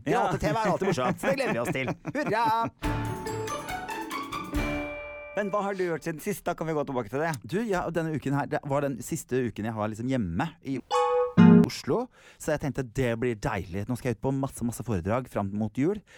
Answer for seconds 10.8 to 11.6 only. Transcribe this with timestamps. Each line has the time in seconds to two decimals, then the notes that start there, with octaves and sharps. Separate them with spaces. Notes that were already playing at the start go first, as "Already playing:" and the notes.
10.91 B4 G#5 A5 C#6 D#6
11.37 G#2 F3 G#3 A#3 G#4 A5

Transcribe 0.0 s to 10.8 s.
Gråte-TV er alltid morsomt. Så det gleder vi oss til. Hurra! Men hva har du gjort siden sist? Da kan vi gå tilbake til det. Du, ja, denne uken her Det var den siste uken jeg har liksom hjemme i